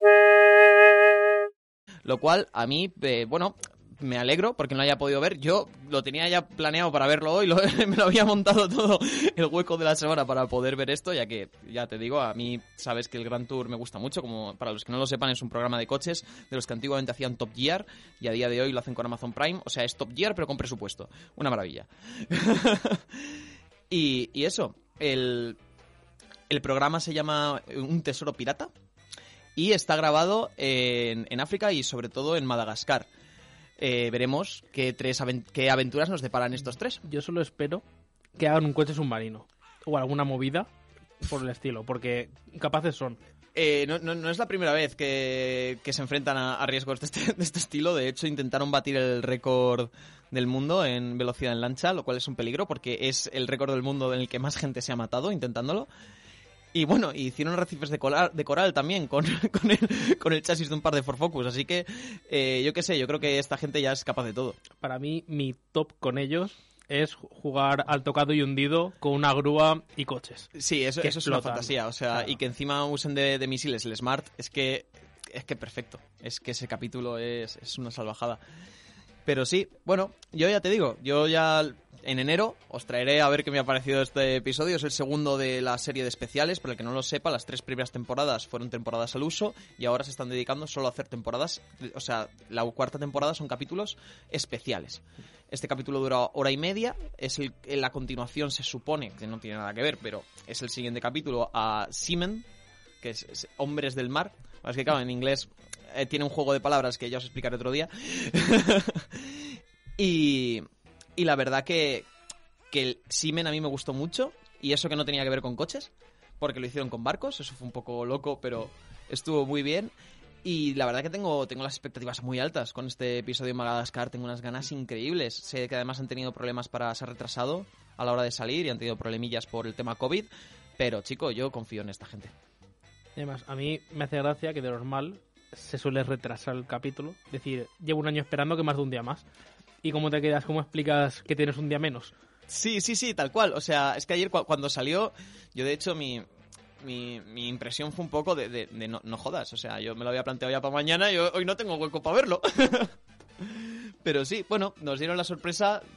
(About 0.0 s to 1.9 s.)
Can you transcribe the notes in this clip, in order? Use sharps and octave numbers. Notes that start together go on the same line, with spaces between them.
G#4 D#5